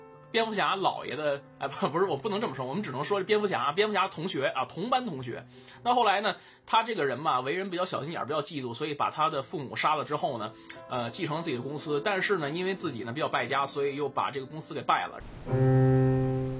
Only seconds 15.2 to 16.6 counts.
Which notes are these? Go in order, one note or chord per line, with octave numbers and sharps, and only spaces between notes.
C3